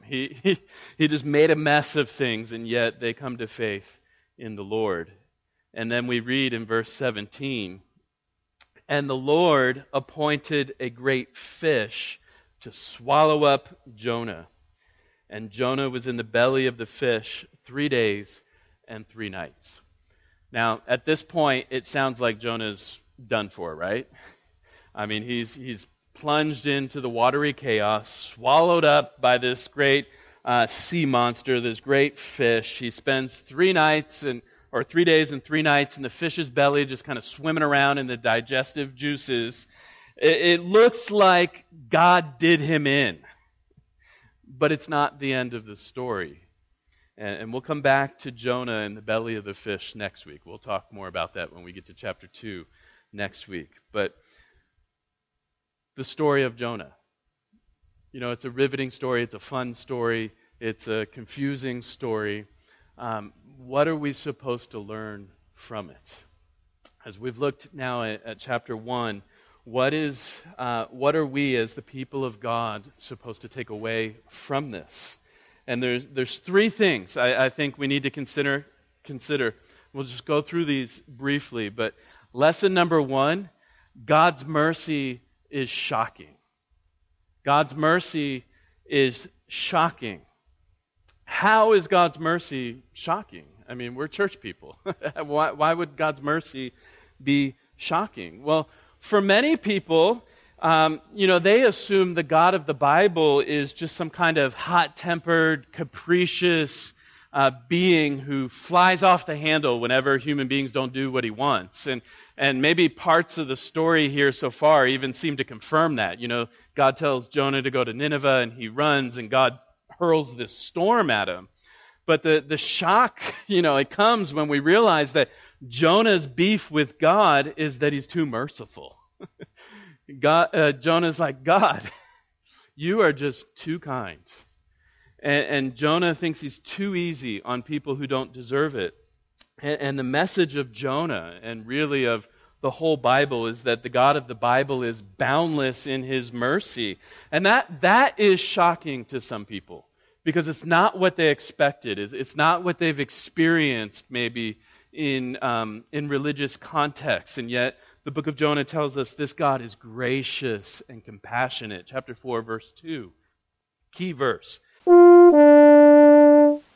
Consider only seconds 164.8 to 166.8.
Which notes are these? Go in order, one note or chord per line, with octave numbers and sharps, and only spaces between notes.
F4
D4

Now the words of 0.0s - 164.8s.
he, he, he just made a mess of things, and yet they come to faith in the Lord. And then we read in verse 17 And the Lord appointed a great fish to swallow up Jonah. And Jonah was in the belly of the fish three days and three nights. Now, at this point, it sounds like Jonah's done for, right? I mean, he's, he's plunged into the watery chaos, swallowed up by this great uh, sea monster, this great fish. He spends three nights and or three days and three nights in the fish's belly, just kind of swimming around in the digestive juices. It, it looks like God did him in, but it's not the end of the story. And, and we'll come back to Jonah in the belly of the fish next week. We'll talk more about that when we get to chapter 2 next week. But the story of Jonah. You know, it's a riveting story, it's a fun story, it's a confusing story. Um, what are we supposed to learn from it? As we've looked now at, at chapter 1, what, is, uh, what are we as the people of God supposed to take away from this? And there's, there's three things I, I think we need to consider, consider. We'll just go through these briefly, but Lesson number one God's mercy is shocking. God's mercy is shocking. How is God's mercy shocking? I mean, we're church people. why, why would God's mercy be shocking? Well, for many people, um, you know, they assume the God of the Bible is just some kind of hot tempered, capricious uh, being who flies off the handle whenever human beings don't do what he wants. And, and maybe parts of the story here so far even seem to confirm that. You know, God tells Jonah to go to Nineveh and he runs and God hurls this storm at him. But the, the shock, you know, it comes when we realize that Jonah's beef with God is that he's too merciful. God, uh, Jonah's like, God, you are just too kind. And, and, Jonah thinks he's too easy on people who don't deserve it. And, and the message of Jonah, and really of the whole Bible, is that the God of the Bible is boundless in his mercy. And that, that is shocking to some people because it's not what they expected. It's not what they've experienced, maybe, in, um, in religious contexts. And yet, the book of Jonah tells us this God is gracious and compassionate. Chapter 4, verse 2. Key verse